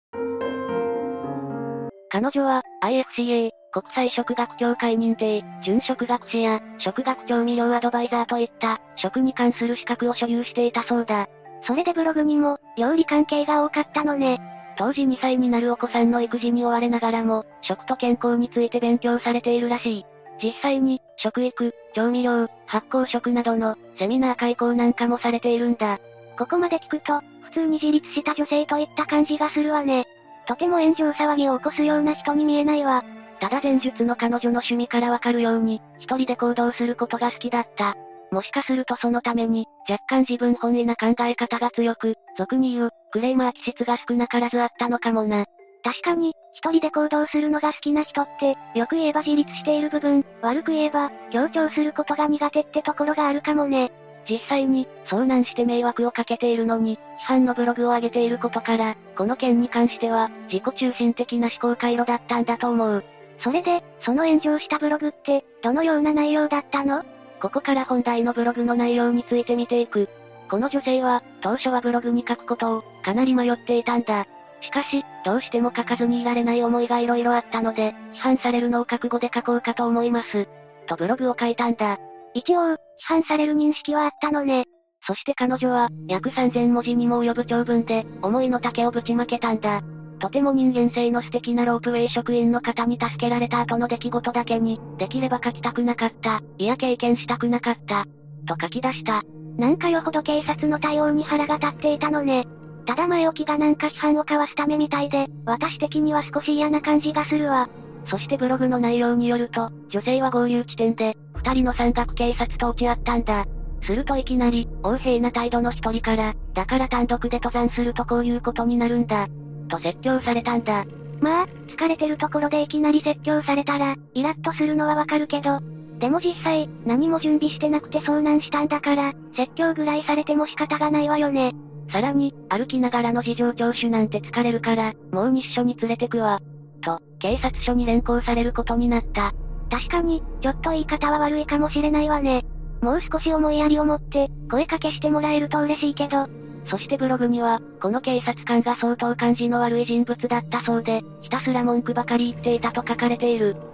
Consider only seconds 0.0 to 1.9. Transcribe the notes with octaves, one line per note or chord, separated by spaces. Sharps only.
C4 A#4
C4 C5
F3 A#4
C4
C#3
A#3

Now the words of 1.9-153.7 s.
彼女は、IFCA、国際食学協会認定、準食学士や、食学調味料アドバイザーといった、食に関する資格を所有していたそうだ。それでブログにも、料理関係が多かったのね。当時2歳になるお子さんの育児に追われながらも、食と健康について勉強されているらしい。実際に、食育、調味料、発酵食などの、セミナー開講なんかもされているんだ。ここまで聞くと、普通に自立した女性といった感じがするわね。とても炎上騒ぎを起こすような人に見えないわ。ただ前述の彼女の趣味からわかるように、一人で行動することが好きだった。もしかするとそのために、若干自分本位な考え方が強く、俗に言う、クレーマー気質が少なからずあったのかもな。確かに、一人で行動するのが好きな人って、よく言えば自立している部分、悪く言えば、強調することが苦手ってところがあるかもね。実際に、遭難して迷惑をかけているのに、批判のブログを上げていることから、この件に関しては、自己中心的な思考回路だったんだと思う。それで、その炎上したブログって、どのような内容だったの？ここから本題のブログの内容について見ていく。この女性は、当初はブログに書くことを、かなり迷っていたんだ。しかし、どうしても書かずにいられない思いが色々あったので、批判されるのを覚悟で書こうかと思います。とブログを書いたんだ。一応、批判される認識はあったのね。そして彼女は、約3000文字にも及ぶ長文で、思いの丈をぶちまけたんだ。とても人間性の素敵なロープウェイ職員の方に助けられた後の出来事だけに、できれば書きたくなかった、いや経験したくなかった、と書き出した。なんかよほど警察の対応に腹が立っていたのね。ただ前置きがなんか批判を交わすためみたいで、私的には少し嫌な感じがするわ。そしてブログの内容によると、女性は合流地点で、二人の山岳警察と落ち合ったんだ。するといきなり、横柄な態度の一人から、だから単独で登山するとこういうことになるんだ。と説教されたんだ。まあ、疲れてるところでいきなり説教されたら、イラッとするのはわかるけど、でも実際、何も準備してなくて遭難したんだから、説教ぐらいされても仕方がないわよね。さらに、歩きながらの事情聴取なんて疲れるから、もう日署に連れてくわ。と、警察署に連行されることになった。確かに、ちょっと言い方は悪いかもしれないわね。もう少し思いやりを持って、声かけしてもらえると嬉しいけど。そしてブログには、この警察官が相当感じの悪い人物だったそうで、ひたすら文句ばかり言っていたと書かれている。